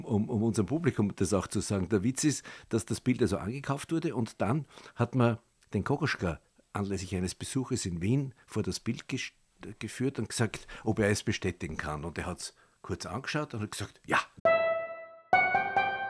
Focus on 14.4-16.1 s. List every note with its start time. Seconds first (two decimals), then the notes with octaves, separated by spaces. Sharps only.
14.45 E5
15.33 F#5
15.55 G5
15.77 G5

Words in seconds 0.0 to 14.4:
um, um unserem Publikum das auch zu sagen, der Witz ist, dass das Bild also angekauft wurde und dann hat man den Kokoschka anlässlich eines Besuches in Wien vor das Bild geführt und gesagt, ob er es bestätigen kann. Und er hat es kurz angeschaut und hat gesagt, ja,